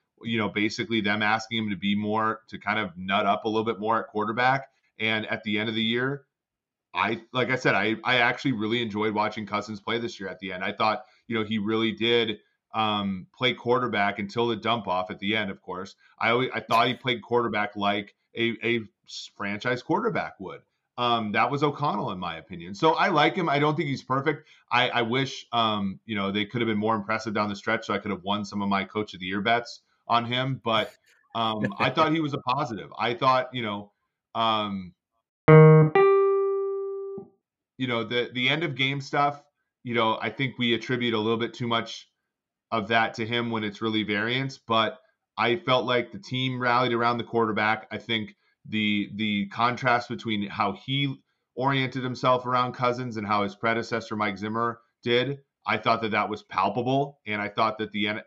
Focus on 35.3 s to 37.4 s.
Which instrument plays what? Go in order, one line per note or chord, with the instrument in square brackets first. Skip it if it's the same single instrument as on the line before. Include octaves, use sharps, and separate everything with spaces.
[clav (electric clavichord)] D#3
G4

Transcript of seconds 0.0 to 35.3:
you know basically them asking him to be more to kind of nut up a little bit more at quarterback. And at the end of the year, I like I said, I I actually really enjoyed watching Cousins play this year. At the end, I thought you know he really did um, play quarterback until the dump off at the end. Of course, I always, I thought he played quarterback like a, a franchise quarterback would. Um, that was O'Connell, in my opinion. So I like him. I don't think he's perfect. I, I wish, um, you know, they could have been more impressive down the stretch, so I could have won some of my coach of the year bets on him. But um, I thought he was a positive. I thought, you know, um,